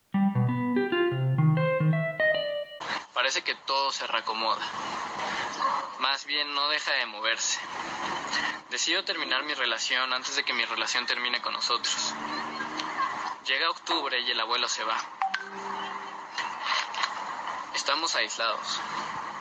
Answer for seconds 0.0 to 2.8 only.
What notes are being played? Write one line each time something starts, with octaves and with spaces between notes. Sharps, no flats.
G3
B2
B3
G4
F4
C3
D#3
C5
D#3
E5
D#5
D5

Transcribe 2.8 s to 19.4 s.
Parece que todo se reacomoda. Más bien no deja de moverse. Decido terminar mi relación antes de que mi relación termine con nosotros. Llega octubre y el abuelo se va. Estamos aislados.